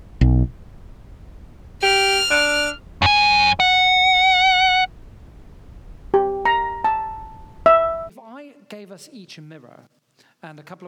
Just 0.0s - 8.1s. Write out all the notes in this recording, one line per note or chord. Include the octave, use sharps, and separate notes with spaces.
B1
G4 F6
D4
F#2 G#5
F#5
G4
A#5
A5
E5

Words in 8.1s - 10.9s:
if I gave us each a mirror, and a couple